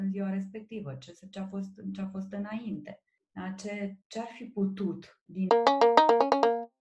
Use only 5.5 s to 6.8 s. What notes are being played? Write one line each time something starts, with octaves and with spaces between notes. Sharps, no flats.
A#3
C#4
A#3
D#4
A#3
C#4
C#4
A#3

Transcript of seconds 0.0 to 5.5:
în ziua respectivă, ce, ce, a, fost, ce a fost înainte. Da? Ce, ce ar fi putut din